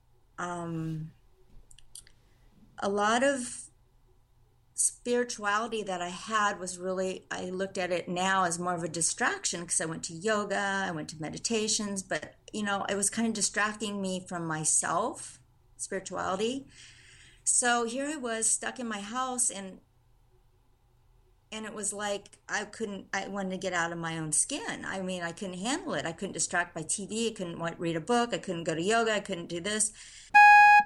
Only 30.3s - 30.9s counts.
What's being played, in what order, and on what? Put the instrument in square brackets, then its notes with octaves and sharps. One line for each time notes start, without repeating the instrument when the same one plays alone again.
[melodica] G#5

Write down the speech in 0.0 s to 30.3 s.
um, a lot of spirituality that I had was really, I looked at it now as more of a distraction because I went to yoga, I went to meditations, but, you know, it was kind of distracting me from myself, spirituality So here I was stuck in my house and and it was like I couldn't I wanted to get out of my own skin. I mean, I couldn't handle it. I couldn't distract by TV, I couldn't read a book, I couldn't go to yoga, I couldn't do this.